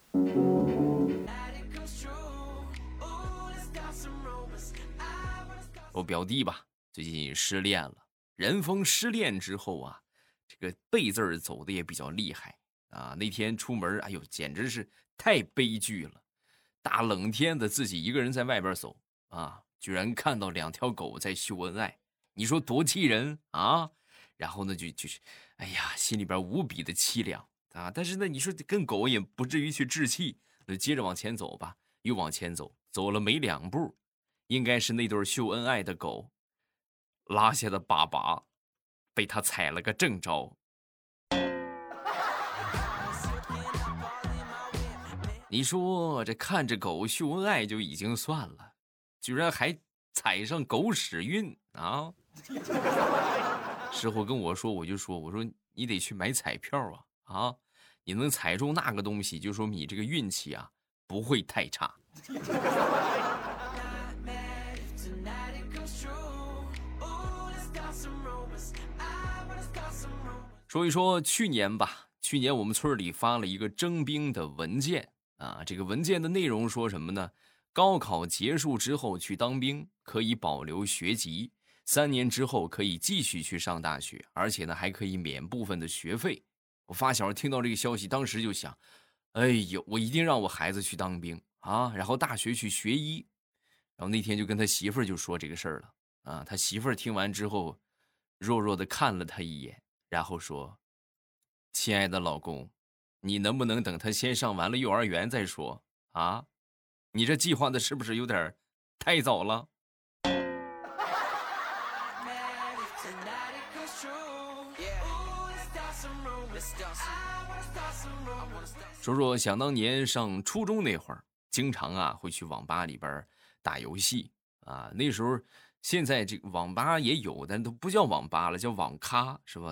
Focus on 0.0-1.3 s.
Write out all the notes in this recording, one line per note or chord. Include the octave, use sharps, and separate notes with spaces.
F#2
C#3 F#3 B3
D2
D3 A3
F#2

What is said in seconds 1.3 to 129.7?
我表弟吧，最近失恋了。人逢失恋之后啊，这个背字儿走的也比较厉害啊。那天出门，哎呦，简直是太悲剧了！大冷天的，自己一个人在外边走啊，居然看到两条狗在秀恩爱，你说多气人啊！然后呢，就就是，哎呀，心里边无比的凄凉啊。但是呢，你说跟狗也不至于去置气，那接着往前走吧。又往前走，走了没两步。应该是那对秀恩爱的狗，拉下的粑粑被他踩了个正着。你说这看着狗秀恩爱就已经算了，居然还踩上狗屎运啊！师傅跟我说，我就说，我说你得去买彩票啊啊！你能踩中那个东西，就说明你这个运气啊不会太差。说一说去年吧，去年我们村里发了一个征兵的文件啊，这个文件的内容说什么呢？高考结束之后去当兵可以保留学籍，三年之后可以继续去上大学，而且呢还可以免部分的学费。我发小听到这个消息，当时就想，哎呦，我一定让我孩子去当兵啊，然后大学去学医。然后那天就跟他媳妇儿就说这个事儿了啊，他媳妇儿听完之后，弱弱的看了他一眼。然后说：“亲爱的老公，你能不能等他先上完了幼儿园再说啊？你这计划的是不是有点太早了？”说说想当年上初中那会儿，经常啊会去网吧里边打游戏啊，那时候。现在这个网吧也有，但都不叫网吧了，叫网咖，是吧？